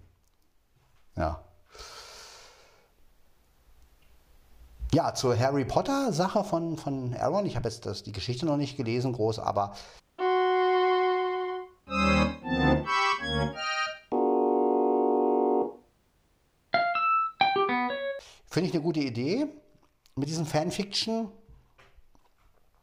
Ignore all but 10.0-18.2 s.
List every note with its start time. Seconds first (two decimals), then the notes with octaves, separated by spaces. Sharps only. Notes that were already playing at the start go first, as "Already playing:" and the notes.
10.19 F#4 C6
11.89 D#2 G3 C#4 C5 D#6 E6
12.44 D2 D#3 F3 B3 C4 A5
12.85 G4 B5 C#6 E6 G6
13.21 D2 A#3 C#4 G#6
13.55 D#5 G5 F6
14.12 B3 D4 F4 F#4 G#4 A#4
16.74 F5
16.95 E6
17.41 G5
17.56 G4
17.69 B3
17.90 C#5